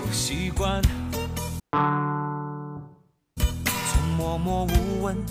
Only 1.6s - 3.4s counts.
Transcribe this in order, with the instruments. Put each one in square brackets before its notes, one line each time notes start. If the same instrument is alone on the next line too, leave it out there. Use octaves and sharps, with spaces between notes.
[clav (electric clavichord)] D3 F#3